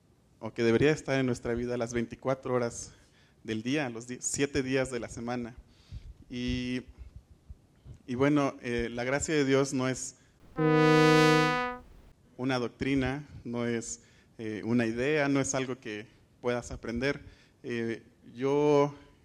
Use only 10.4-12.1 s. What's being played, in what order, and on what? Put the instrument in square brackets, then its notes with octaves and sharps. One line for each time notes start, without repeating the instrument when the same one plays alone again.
[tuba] D#3 [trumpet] B3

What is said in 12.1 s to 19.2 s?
una doctrina, no es eh, una idea, no es algo que puedas aprender. Eh, yo,